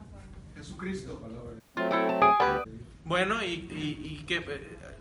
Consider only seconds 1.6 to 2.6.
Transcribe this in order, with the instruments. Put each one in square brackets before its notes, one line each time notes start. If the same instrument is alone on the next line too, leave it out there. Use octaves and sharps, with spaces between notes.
[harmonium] F#3 A3 C4 [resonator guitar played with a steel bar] F4
[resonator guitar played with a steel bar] E4 A4 G5
A5
[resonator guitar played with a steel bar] G#4 [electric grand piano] G#5 D#6 D7
[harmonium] D2 G4 [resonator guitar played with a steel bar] G3 [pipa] B3 B4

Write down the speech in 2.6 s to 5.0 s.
Bueno, y, y, que,